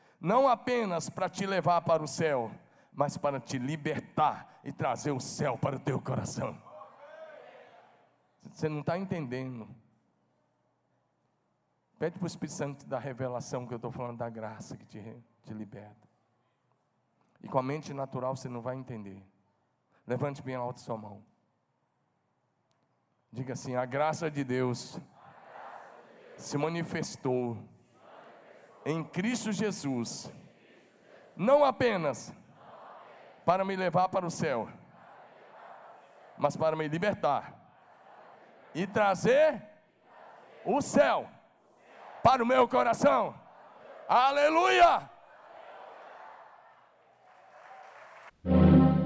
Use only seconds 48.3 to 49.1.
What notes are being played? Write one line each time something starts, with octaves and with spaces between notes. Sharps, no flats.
E2 D#3 F#3 C4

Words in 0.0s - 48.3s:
não apenas para te levar para o céu, mas para te libertar e trazer o céu para o teu coração. Você não está entendendo. Pede para o Espírito Santo da revelação que eu estou falando da graça que te, te liberta. E com a mente natural você não vai entender. Levante bem alto sua mão. Diga assim: a graça de Deus se manifestou em Cristo Jesus, não apenas para me levar para o céu, mas para me libertar e trazer o céu para o meu coração. Aleluia!